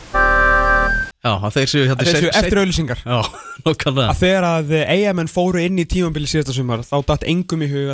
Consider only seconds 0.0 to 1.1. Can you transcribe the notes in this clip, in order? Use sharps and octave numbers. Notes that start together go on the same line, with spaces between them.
D#1 C4 G4 D5 G6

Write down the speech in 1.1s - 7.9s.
Já, að þeir séu hérna Að þeir séu eftir auðlýsingar að þegar að eigamenn fóru inn í tímambili síðasta sumar þá datt engum í hug